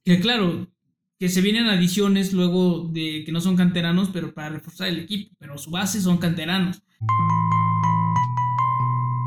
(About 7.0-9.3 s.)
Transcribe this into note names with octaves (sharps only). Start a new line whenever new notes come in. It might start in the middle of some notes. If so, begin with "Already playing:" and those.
Already playing: A2
C6
E3
B5
A2 C6
E3 B5
B2 B5
B5
C6
B2